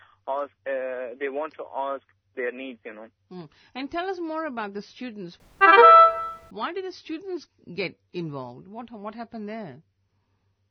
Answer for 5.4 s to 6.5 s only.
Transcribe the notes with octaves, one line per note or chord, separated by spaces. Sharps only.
G4
E4
G4
A#4
E5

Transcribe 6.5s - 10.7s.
Why did the students get involved? What what happened there?